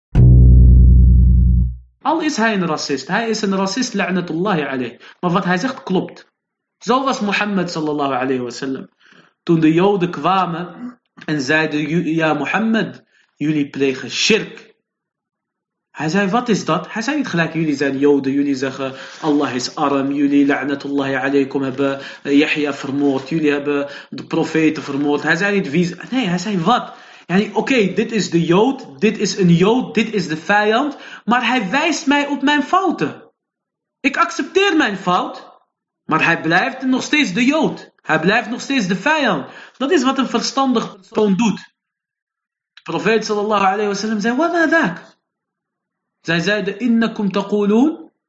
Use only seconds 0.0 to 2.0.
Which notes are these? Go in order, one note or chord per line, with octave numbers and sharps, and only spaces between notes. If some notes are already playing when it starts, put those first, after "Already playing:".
B1 F2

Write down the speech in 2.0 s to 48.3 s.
Al is hij een racist. Hij is een racist, la'natullahi alayh. Maar wat hij zegt klopt. Zo was Mohammed sallallahu alayhi wasallam. Toen de joden kwamen en zeiden, ja Mohammed, jullie plegen shirk. Hij zei, wat is dat? Hij zei niet gelijk, jullie zijn joden, jullie zeggen, Allah is arm, jullie, la'natullahi alaykum, hebben eh, Yahya vermoord, jullie hebben de profeten vermoord. Hij zei niet wie, nee, hij zei wat? Oké, dit is de jood, dit is een jood, dit is de vijand, maar hij wijst mij op mijn fouten. Ik accepteer mijn fout, maar hij blijft nog steeds de jood. Hij blijft nog steeds de vijand. Dat is wat een verstandig persoon doet. De profeet sallallahu alayhi wa sallam zei, wat? Zij zeiden, innakum taqulun,